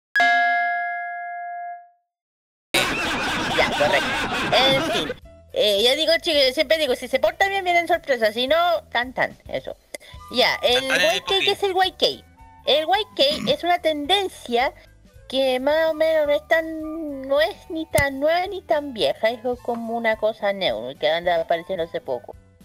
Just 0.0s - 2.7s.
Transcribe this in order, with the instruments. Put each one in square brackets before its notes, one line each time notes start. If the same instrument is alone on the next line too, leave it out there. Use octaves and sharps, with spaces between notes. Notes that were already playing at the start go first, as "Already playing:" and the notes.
[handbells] F5 G#6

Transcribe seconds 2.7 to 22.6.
Ya, correcto. En fin. Eh, ya digo, chicos, siempre digo, si se portan bien, vienen sorpresas. Si no, tan tan. Eso. Ya, el cake, ¿qué es el cake? El cake es una tendencia que más o menos no es tan, no es ni tan nueva ni tan vieja, es como una cosa neuro que anda apareciendo hace poco.